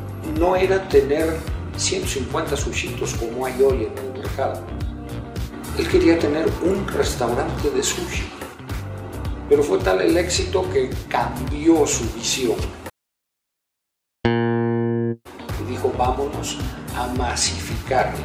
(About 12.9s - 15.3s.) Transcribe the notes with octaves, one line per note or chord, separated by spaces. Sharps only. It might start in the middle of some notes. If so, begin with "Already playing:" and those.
A#2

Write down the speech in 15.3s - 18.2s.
y dijo vámonos a masificar.